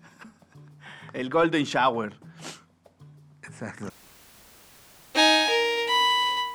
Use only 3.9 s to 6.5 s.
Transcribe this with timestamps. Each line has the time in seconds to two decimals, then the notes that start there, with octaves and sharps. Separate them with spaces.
5.15 D#4 G#5
5.49 A#4
5.88 B5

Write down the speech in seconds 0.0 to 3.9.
El Golden Shower. Exacto.